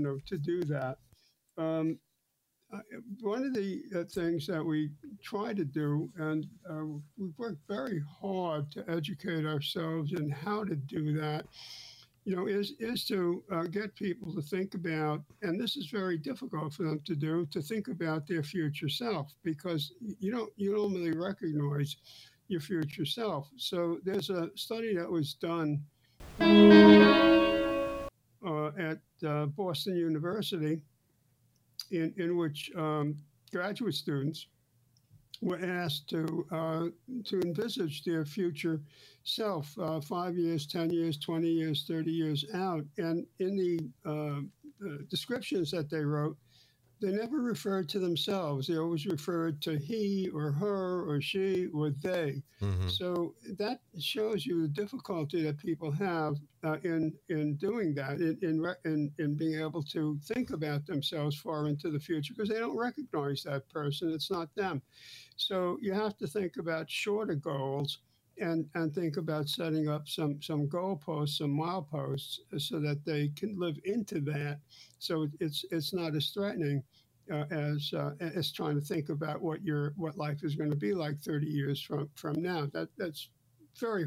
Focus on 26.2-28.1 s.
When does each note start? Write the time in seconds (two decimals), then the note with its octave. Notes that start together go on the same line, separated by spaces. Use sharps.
26.41 G#3 E4
26.70 D#4
26.84 D#4
26.99 C#4 E4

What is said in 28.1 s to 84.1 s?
uh, at uh, Boston University, in in which um, graduate students were asked to uh, to envisage their future self, uh, five years, ten years, twenty years, thirty years out, and in the uh, descriptions that they wrote, they never referred to themselves. They always referred to he or her or she or they. Mm-hmm. So that shows you the difficulty that people have uh, in in doing that, in, in in in being able to think about themselves far into the future because they don't recognize that person. It's not them. So you have to think about shorter goals and, and think about setting up some, some goalposts, some mileposts, so that they can live into that. So it's, it's not as threatening uh, as uh, as trying to think about what your what life is going to be like 30 years from from now. That that's very